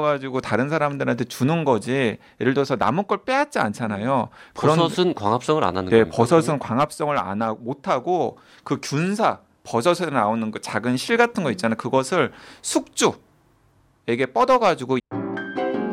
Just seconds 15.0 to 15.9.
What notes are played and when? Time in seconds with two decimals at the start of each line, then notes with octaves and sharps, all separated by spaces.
15.11 A#1 G3 C#4 E4
15.37 G6
15.55 C4 E4 G4 C5 F#5
15.74 F#3 G#3 A#3 C#4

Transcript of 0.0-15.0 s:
가지고 다른 사람들한테 주는 거지. 예를 들어서 남은 걸 빼앗지 않잖아요. 그런 버섯은 광합성을 안 하는 네, 거예요. 버섯은 광합성을 안 하고 못 하고 그 균사 버섯에 나오는 그 작은 실 같은 거 있잖아요. 그것을 숙주에게 뻗어가지고